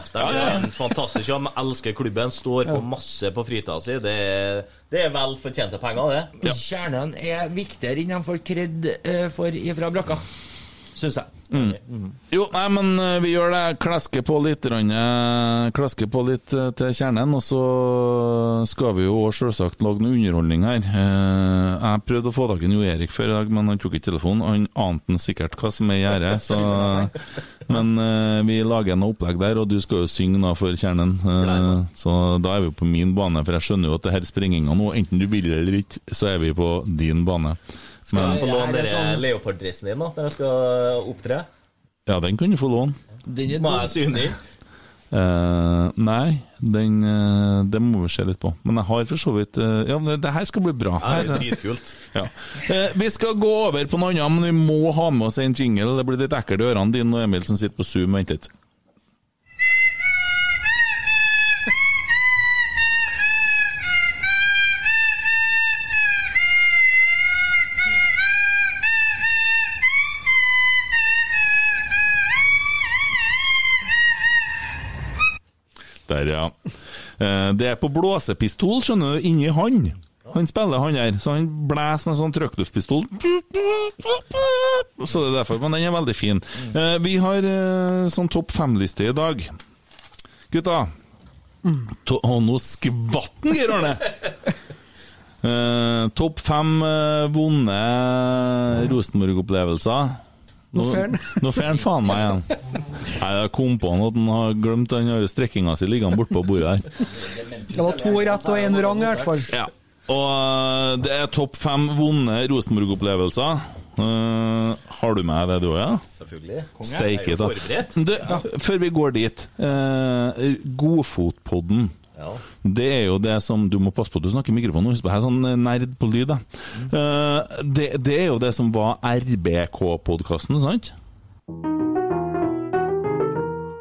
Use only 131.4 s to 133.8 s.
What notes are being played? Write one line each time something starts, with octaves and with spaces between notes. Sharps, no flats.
E2
D#4
B2 D#4
F#4
E2 F4
F4
B2 E4
E2 F#4
G4
C3 D#3 G#4
A4
E2 A#4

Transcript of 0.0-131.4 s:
Det er en fantastisk jobb. Elsker klubben. Står på masse på fritida si. Det, er- det er vel fortjente penger, det. Kjernen er viktigere enn de får kred eh, for ifra brakka, syns jeg. Mm. Jo, nei, men eh, vi gjør det. Klasker på litt, klasker på litt eh, til kjernen. Og så skal vi jo selvsagt lage noe underholdning her. Eh, Jeg prøvde å få tak i Jo Erik før i dag, men han tok ikke telefonen. Han ante sikkert hva som er i gjære, så Men vi lager noe opplegg der, og du skal jo synge da for kjernen. Så da er vi på min bane, for jeg skjønner jo at det her sprenginga nå, enten du vil eller ikke, så er vi på din bane. Skal Men, jeg få låne er sånn- leoparddressen din da, når jeg skal opptre? ja, den kan du få låne. Den er Må jeg syne i? Uh, nei, den, uh, det må vi se litt på. Men jeg har for så vidt uh, Ja, men det, det her skal bli bra. her. det er dritkult. ja. Eh, vi skal gå over på noe annet, men vi må ha med oss en jingle. Det blir litt ekkelt i ørene dine og Emil som sitter på Zoom. Vent litt. Der, ja. Eh, Det er på blåsepistol, skjønner du, inni han. Han spiller han der, så han blæser med sånn trøkkluftpistol. Så det er derfor, men den er veldig fin. Eh, Vi har eh, sånn topp fem-liste i dag. Gutta. Og nå skvatt han, Geir Arne! Topp fem vonde Rosenborg-opplevelser. Nå fer han. Nå faen meg igjen. Nei, Jeg kom på han at han har glemt den strekkinga si liggende bortpå bordet her. Det var to rett og én vrang, i hvert fall. Ja. Og eh, det er topp fem vonde Rosenborg-opplevelser. Uh, har du med det, du òg? Ja? Selvfølgelig. Konge, Steike, da. forberedt. ja. Før vi går dit. Uh, Godfotpodden. Ja. Det er jo det som Du må passe på du snakker i mikrofonen. Husk på, jeg er sånn nerd på lyd. da. Uh, det, det er jo det som var RBK-podkasten, sant?